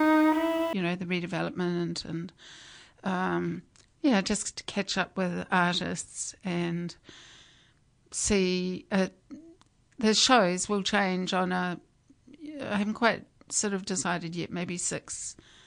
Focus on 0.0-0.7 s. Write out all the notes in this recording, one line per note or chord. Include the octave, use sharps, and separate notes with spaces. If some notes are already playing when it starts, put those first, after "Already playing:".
Already playing: D#4
E4